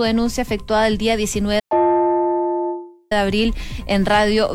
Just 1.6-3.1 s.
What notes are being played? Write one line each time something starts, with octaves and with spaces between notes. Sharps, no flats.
F4 D#5 A5